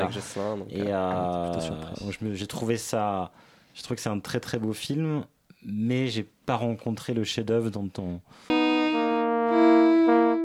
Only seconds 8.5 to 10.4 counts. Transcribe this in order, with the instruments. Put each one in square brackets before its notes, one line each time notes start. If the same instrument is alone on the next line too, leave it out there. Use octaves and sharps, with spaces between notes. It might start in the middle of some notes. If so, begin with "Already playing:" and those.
Already playing: [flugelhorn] B3 [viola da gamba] D#4
[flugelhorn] A#3
[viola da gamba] E4
[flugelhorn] A#3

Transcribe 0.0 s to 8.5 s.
avec Jocelyn, donc, Et euh, euh, je j'ai trouvé ça. J'ai trouvé que c'est un très très beau film, mais j'ai pas rencontré le chef-d'œuvre dont on